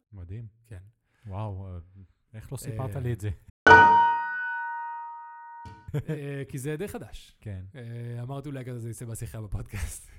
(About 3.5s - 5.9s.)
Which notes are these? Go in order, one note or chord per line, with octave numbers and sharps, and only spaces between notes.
A#5 D#6 F#6